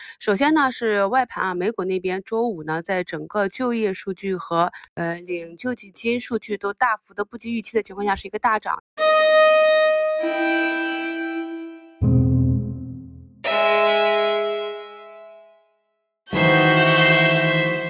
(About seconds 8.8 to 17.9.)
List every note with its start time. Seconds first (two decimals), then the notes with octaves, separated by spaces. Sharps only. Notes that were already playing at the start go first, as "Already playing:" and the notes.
8.98 D#5
10.20 E4 G5
12.01 E2 B2 G#3 C4
13.44 G#3 E5
16.33 D#3 E3 A3 F#4 C5 E5 G6